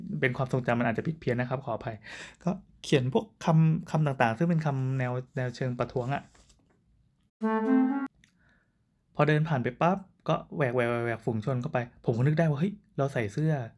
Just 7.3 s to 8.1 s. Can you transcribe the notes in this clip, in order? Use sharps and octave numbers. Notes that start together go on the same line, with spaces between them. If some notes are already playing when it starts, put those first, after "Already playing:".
A3
C4
C#4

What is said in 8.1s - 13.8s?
พอเดินผ่านไปปั๊บ ก็แหวกแหวกแหวกฝูงชนเข้าไป ผมก็นึกได้ว่าเฮ้ยเราใส่เสื้อ